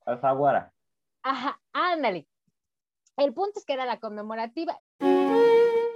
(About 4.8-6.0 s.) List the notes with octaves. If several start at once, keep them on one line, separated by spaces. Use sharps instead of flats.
C#4 F#4
A#4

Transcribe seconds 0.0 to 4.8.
Alfaguara. Ajá, ándale. El punto es que era la conmemorativa.